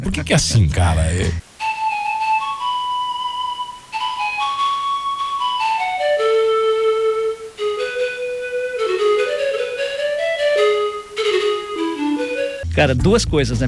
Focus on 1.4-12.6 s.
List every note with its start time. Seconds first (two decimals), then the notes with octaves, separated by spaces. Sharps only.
1.60 A5
1.75 A5
1.90 G#5
2.04 A5
2.20 A5
2.40 C#6
2.59 B5
3.93 A5
4.00 B5
4.19 G#5
4.40 C#6
4.58 C#6
5.19 C#6
5.39 B5
5.59 A5
5.79 F#5
5.99 D5
6.18 A4
7.58 G#4
7.78 B4
7.99 B4
8.78 A4
8.88 F#4
8.98 G#4
9.18 B4
9.28 D5
9.38 C#5
9.52 A4
9.57 B4
9.77 C#5
9.98 D5
10.18 E5
10.38 D5
10.57 G#4
11.17 A4
11.24 G#4
11.32 F#4
11.39 G#4
11.77 E4
11.97 D4
12.18 B4
12.37 C#5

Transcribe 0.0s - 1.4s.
Por que que é assim, cara? É...